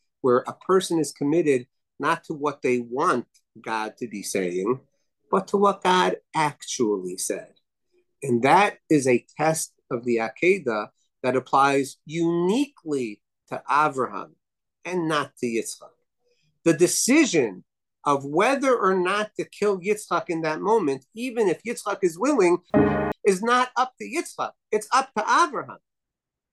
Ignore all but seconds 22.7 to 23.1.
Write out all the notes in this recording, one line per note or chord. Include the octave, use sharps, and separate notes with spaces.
D#2 D3 G#3 D#5